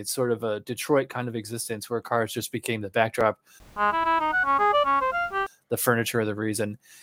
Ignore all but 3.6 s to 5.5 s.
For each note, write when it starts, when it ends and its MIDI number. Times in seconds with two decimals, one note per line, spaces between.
3.78 3.92 56
3.92 4.01 64
4.05 4.18 64
4.20 4.32 63
4.32 4.42 78
4.45 4.56 61
4.59 4.69 68
4.73 4.82 74
4.85 5.00 61
5.01 5.08 72
5.13 5.26 77
5.32 5.44 67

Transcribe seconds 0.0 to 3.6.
It's sort of a Detroit kind of existence where cars just became the backdrop,